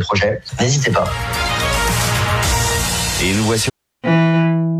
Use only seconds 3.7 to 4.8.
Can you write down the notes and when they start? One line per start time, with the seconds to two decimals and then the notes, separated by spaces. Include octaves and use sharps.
4.04 E3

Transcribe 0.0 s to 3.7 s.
projets. N'hésitez pas. Et nous voici